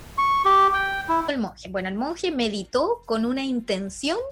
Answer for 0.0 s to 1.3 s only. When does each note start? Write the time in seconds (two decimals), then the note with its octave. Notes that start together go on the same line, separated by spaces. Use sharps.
0.18 C#6
0.45 G4
0.74 G5
1.09 E4